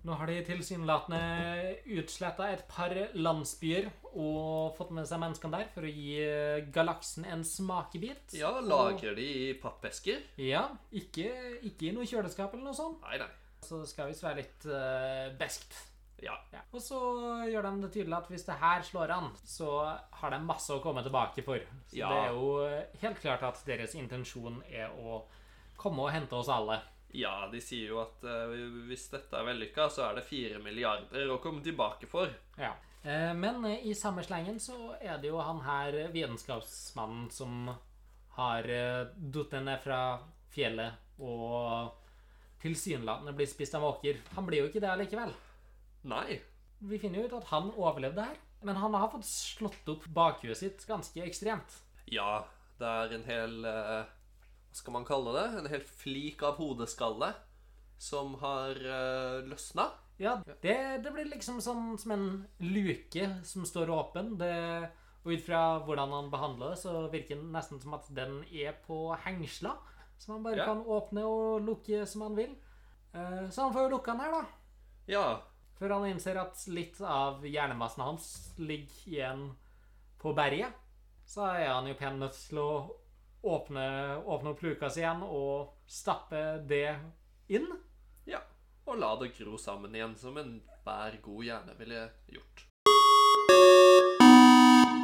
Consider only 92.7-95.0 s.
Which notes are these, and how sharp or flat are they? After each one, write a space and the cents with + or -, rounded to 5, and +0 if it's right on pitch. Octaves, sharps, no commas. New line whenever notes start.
G#4 +0 C#6 +0
F#4 -20 C#5 +0 D6 +0
B3 +20 D#4 +0 B5 -5